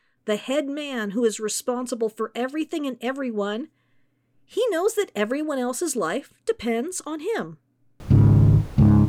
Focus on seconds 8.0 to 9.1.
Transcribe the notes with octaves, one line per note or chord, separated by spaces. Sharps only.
G#1 C#2 G#2 C#3
C#2 G#2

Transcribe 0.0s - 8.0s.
the head man who is responsible for everything and everyone, he knows that everyone else's life depends on him.